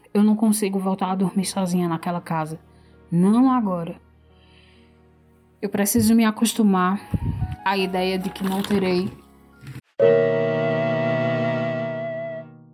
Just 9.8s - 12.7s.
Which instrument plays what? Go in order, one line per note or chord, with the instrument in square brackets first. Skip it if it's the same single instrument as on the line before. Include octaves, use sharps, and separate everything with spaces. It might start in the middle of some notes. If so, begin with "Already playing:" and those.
[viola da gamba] B2 D#3 A#3 [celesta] A#4 C#5 [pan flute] E5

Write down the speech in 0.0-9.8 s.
Eu não consigo voltar a dormir sozinha naquela casa. Não agora. Eu preciso me acostumar à ideia de que não terei